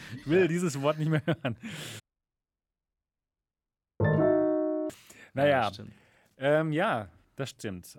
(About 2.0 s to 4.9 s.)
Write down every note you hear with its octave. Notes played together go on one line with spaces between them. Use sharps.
G#1 A3 D5 D#5 A6
D#4 F#4 E5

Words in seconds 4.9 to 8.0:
Naja, das stimmt. ähm, ja, das stimmt.